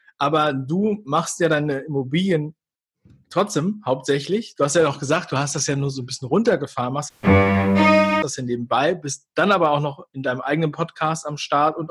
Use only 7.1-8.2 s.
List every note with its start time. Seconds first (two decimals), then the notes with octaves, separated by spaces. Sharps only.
7.23 G2
7.76 D#4